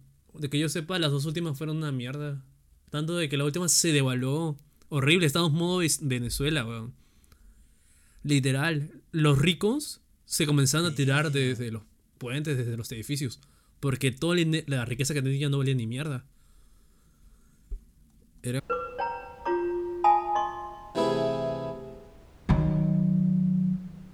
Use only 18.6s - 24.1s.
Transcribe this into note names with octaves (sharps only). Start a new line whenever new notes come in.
B4 C5 D6
C#5 G5 A#5
F4 G4 C#5 A#5 D6
E5 G#5 A5 B5 D#6
D#5 C6 C#6
C3 E3 A3 E4 G#4 B4
D#3 F#3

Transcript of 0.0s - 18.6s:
De que yo sepa, las dos últimas fueron una mierda. Tanto de que la última se devaluó. Horrible, estamos modo Venezuela, weón. Literal. Los ricos se comenzaron a tirar desde los puentes, desde los edificios. Porque toda la riqueza que tenían no valía ni mierda. Era